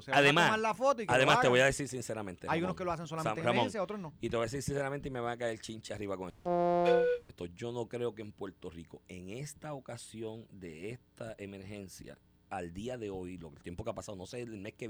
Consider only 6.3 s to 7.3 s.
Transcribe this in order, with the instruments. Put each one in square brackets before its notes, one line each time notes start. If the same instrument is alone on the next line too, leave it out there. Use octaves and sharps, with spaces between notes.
[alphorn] F3
[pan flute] B4